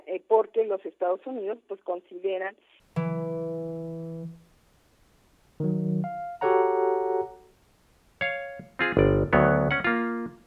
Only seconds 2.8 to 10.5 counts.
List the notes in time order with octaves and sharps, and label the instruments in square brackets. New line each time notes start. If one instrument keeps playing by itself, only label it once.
[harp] E3
[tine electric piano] D#3 F#3
F5
F#4 G4 A4 C#5 F#5 A#5
[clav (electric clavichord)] C#5 F5
C4 F4 G#4
G1 D5
D2 D#3 F#3 B3 C#5
C#4 F#5
A#3 F4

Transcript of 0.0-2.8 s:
Eh, porque los Estados Unidos pues consideran